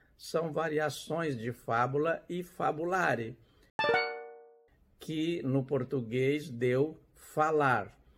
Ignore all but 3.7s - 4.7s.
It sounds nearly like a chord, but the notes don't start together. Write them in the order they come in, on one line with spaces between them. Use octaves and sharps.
A5 D5 A#4 F#5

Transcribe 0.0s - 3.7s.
são variações de fábula e fabulare,